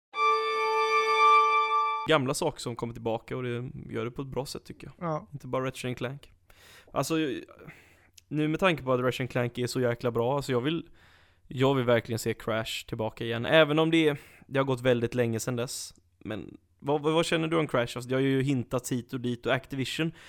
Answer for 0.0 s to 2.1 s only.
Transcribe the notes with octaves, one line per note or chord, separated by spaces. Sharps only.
A4 D6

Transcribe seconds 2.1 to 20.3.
gamla saker som kommer tillbaka och det gör det på ett bra sätt tycker jag. Ja. Inte bara Ratchet Clank. Alltså, nu med tanke på att Russian Clank är så jäkla bra, alltså jag vill Jag vill verkligen se Crash tillbaka igen, även om det, det har gått väldigt länge sedan dess Men vad, vad, känner du om Crash? Alltså, det har ju hintats hit och dit och Activision